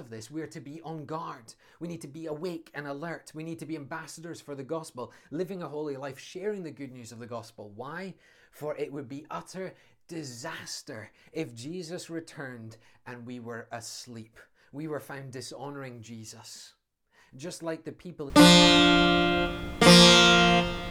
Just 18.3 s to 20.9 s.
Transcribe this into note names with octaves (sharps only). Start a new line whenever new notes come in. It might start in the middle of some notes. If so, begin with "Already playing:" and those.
F3 D4
F3 A#3